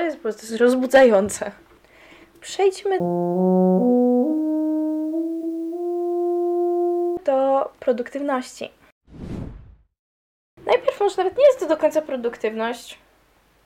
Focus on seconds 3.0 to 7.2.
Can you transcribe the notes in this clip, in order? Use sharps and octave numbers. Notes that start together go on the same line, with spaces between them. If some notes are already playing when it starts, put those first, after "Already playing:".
Already playing: F3
F#3
B3
D#4
E4
E4
F4